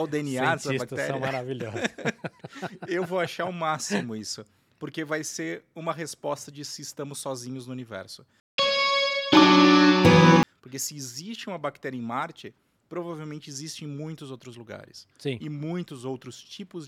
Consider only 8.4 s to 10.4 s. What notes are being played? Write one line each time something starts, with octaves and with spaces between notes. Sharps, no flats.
C#5
F#3 D4 D#4 A5 D6
E3 B3